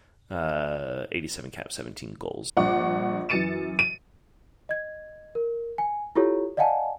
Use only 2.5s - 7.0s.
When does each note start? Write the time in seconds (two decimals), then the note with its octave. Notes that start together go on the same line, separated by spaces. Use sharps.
2.57 A#1 G2 F#5 C#6 D6
3.29 F#2 E3 A6 C#7 D#7 E7
3.79 D#7
4.69 D#5 G#6
5.35 A#4
5.78 G#5
6.15 E4 F4 G4 A4 C#5
6.57 D5 D#5 F5 F#5 G#5 A5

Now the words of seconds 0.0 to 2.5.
uh, 87 caps, 17 goals.